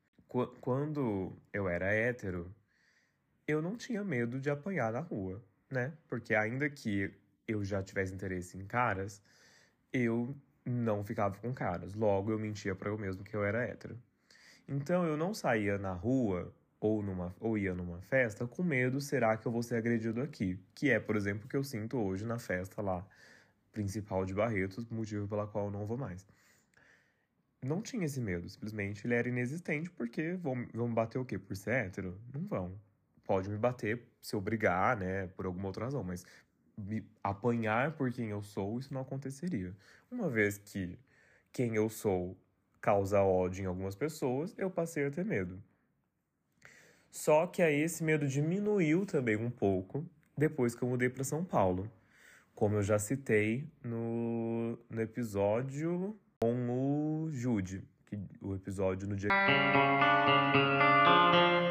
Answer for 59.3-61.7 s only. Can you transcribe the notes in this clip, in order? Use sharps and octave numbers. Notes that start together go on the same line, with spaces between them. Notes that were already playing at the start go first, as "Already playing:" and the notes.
Already playing: G3
C#3
C#3
D4
C#3
C#3
D4
F3
F3